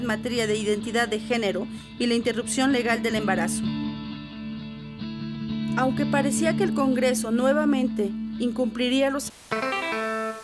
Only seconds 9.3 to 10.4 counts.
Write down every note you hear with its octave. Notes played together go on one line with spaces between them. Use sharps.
A3
C4
G4
E4
A3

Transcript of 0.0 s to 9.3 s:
materia de identidad de género y la interrupción legal del embarazo. Aunque parecía que el Congreso nuevamente incumpliría los